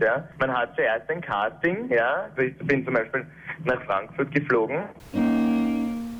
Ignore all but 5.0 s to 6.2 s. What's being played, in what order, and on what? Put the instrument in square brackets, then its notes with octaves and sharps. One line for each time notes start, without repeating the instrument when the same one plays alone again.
[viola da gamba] A#3 [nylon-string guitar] C#4 D#4